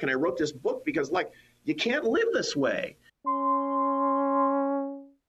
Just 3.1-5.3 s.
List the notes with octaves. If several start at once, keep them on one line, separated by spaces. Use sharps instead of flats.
C#4 C6